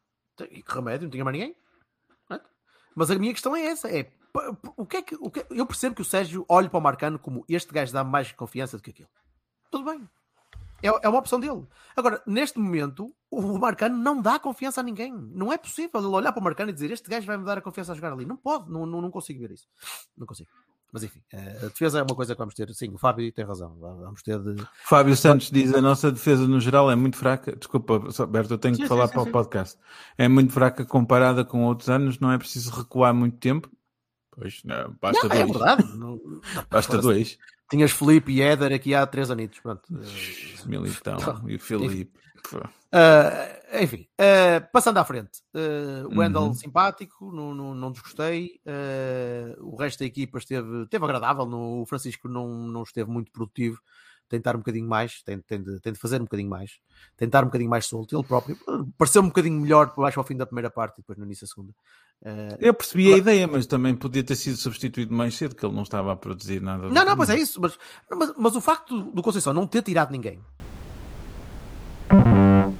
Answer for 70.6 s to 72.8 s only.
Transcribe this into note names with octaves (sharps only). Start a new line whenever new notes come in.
G3
B2
A#2
G2